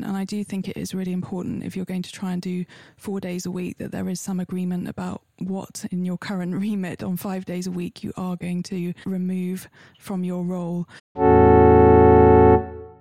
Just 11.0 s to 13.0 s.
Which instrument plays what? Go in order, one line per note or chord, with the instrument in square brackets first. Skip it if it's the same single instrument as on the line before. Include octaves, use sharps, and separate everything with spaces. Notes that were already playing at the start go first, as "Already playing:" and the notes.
[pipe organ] E2 A2 C#4 F#4 A4